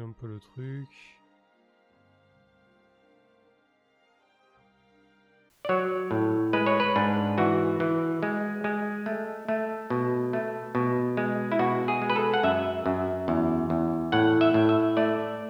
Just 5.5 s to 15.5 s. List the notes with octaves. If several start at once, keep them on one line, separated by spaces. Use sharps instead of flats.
D5
F#3 C#5
A2
G#3 B4
C#5
B4
G#2 D4
E3 F#4
E3
G#3
G#3
A3
A3
B2
A3
B2
G#3
E4
B2 F#4
G#4
G#3
B4
A4
F#5
F#2 E5
F#2
E2
E2
A2 F#5
E5
A2
E5
A3 D5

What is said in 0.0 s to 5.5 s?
un peu le truc.